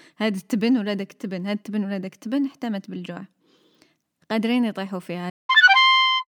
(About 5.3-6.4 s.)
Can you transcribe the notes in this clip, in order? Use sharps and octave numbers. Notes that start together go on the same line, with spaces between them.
C6
A6
F#6
G5
C6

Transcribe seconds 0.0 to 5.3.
هاد التبن ولا داك التبن هاد التبن ولا داك التبن حتى مات بالجوع. قادرين يطيحوا فيها.